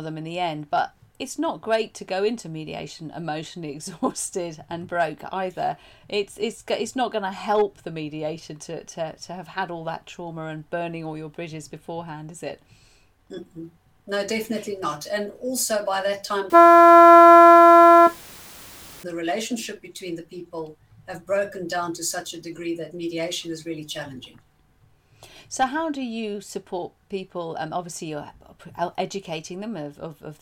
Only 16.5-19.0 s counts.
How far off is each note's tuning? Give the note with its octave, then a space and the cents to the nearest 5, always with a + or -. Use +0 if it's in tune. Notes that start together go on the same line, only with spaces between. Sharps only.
F4 -45